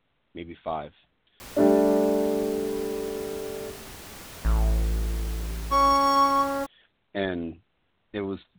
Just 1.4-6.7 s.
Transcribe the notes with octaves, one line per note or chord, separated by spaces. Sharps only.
G3 A3 D4
A1
C#4 C#6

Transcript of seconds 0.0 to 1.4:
maybe five,